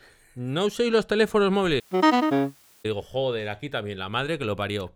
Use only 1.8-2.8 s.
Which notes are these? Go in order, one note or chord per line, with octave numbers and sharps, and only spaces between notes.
F#3
D#4
B3
D#4
C#3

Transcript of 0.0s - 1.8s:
No uséis los teléfonos móviles.